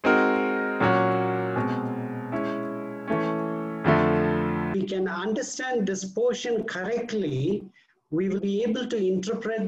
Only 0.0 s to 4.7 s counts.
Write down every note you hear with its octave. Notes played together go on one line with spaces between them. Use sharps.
G#3 C4 D#4 F#4 A#4
A#2 F#3 A#3 C#4 F#4
B2 G#3 C4
G#3 C#4 E4
E3 A3 C#4
F2 D3 F3 A3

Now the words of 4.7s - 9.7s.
we can understand this portion correctly, we will be able to interpret